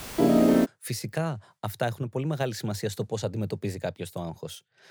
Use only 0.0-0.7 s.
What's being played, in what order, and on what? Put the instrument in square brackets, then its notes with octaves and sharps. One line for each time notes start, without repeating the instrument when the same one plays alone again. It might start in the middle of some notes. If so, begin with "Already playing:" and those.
[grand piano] C#3 F3 A#3 D4 G4 [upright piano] E4
[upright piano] D#4
C4
A3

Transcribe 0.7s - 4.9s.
Φυσικά αυτά έχουν πολύ μεγάλη σημασία στο πώς αντιμετωπίζει κάποιος το άγχος.